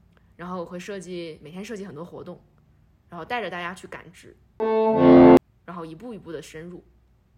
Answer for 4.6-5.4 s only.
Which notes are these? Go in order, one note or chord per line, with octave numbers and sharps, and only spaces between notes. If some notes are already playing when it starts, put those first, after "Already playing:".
Already playing: A3
F2 D3 F3 A3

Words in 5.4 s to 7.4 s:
然后一步一步的深入。